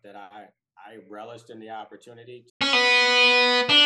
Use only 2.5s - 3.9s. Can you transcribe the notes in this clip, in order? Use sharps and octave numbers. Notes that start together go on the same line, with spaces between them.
C#4
B3
D4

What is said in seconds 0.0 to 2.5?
that I I relished in the opportunity